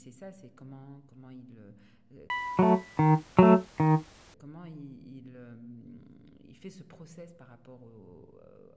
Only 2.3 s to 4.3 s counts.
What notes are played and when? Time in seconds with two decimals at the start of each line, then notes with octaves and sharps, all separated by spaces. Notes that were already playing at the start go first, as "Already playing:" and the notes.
Already playing: B5
2.59 F#3 A3
2.99 D#3
3.39 F#3 A3
3.80 D#3